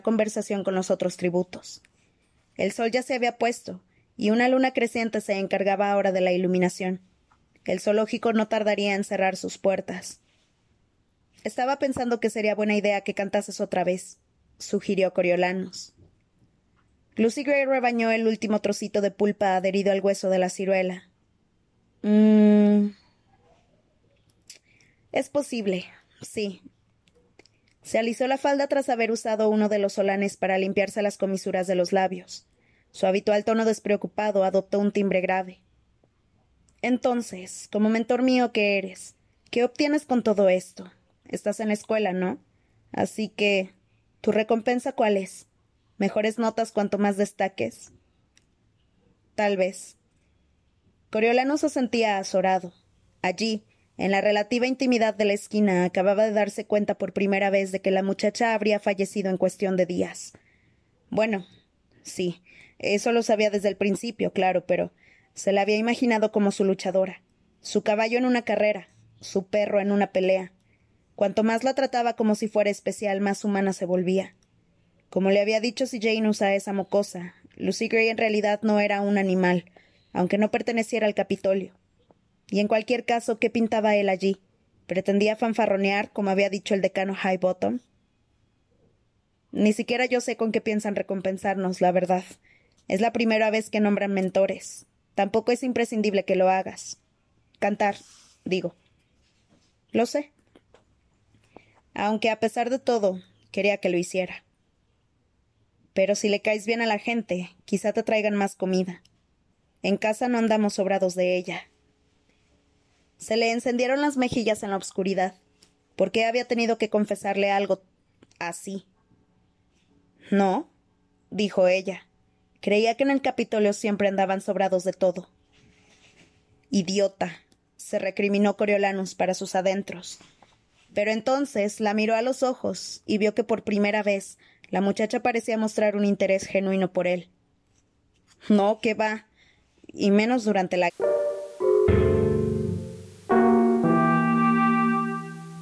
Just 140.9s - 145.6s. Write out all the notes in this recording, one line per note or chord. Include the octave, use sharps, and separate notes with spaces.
G4 A#4 D5
F#4 G#4 C5
D2 G2 B2 D3 F3 A3 C7
A#3 F#4 G4
F4
E3 A#3 G4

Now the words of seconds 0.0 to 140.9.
conversación con los otros tributos. El sol ya se había puesto, y una luna creciente se encargaba ahora de la iluminación. El zoológico no tardaría en cerrar sus puertas. Estaba pensando que sería buena idea que cantases otra vez, sugirió Coriolanus. Lucy Gray rebañó el último trocito de pulpa adherido al hueso de la ciruela. Mmm. Es posible, sí, se alisó la falda tras haber usado uno de los solanes para limpiarse las comisuras de los labios. Su habitual tono despreocupado adoptó un timbre grave. Entonces, como mentor mío que eres, ¿qué obtienes con todo esto? Estás en la escuela, ¿no? Así que. ¿Tu recompensa cuál es? ¿Mejores notas cuanto más destaques? Tal vez. Coriolano se sentía azorado. Allí, en la relativa intimidad de la esquina acababa de darse cuenta por primera vez de que la muchacha habría fallecido en cuestión de días. Bueno, sí, eso lo sabía desde el principio, claro, pero se la había imaginado como su luchadora, su caballo en una carrera, su perro en una pelea. Cuanto más la trataba como si fuera especial, más humana se volvía. Como le había dicho si Jane usa esa mocosa, Lucy Gray en realidad no era un animal, aunque no perteneciera al Capitolio. Y en cualquier caso, ¿qué pintaba él allí? ¿Pretendía fanfarronear, como había dicho el decano Highbottom? Ni siquiera yo sé con qué piensan recompensarnos, la verdad. Es la primera vez que nombran mentores. Tampoco es imprescindible que lo hagas. Cantar, digo. Lo sé. Aunque a pesar de todo, quería que lo hiciera. Pero si le caes bien a la gente, quizá te traigan más comida. En casa no andamos sobrados de ella. Se le encendieron las mejillas en la oscuridad. ¿Por qué había tenido que confesarle algo así? No, dijo ella. Creía que en el Capitolio siempre andaban sobrados de todo. Idiota, se recriminó Coriolanus para sus adentros. Pero entonces la miró a los ojos y vio que por primera vez la muchacha parecía mostrar un interés genuino por él. No, que va. Y menos durante la